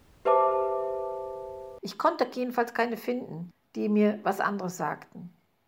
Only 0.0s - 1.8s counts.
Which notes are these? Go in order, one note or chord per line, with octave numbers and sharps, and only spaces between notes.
G4 B4 C5 E5 A5 D6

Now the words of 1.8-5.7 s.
Ich konnte jedenfalls keine finden, die mir was anderes sagten.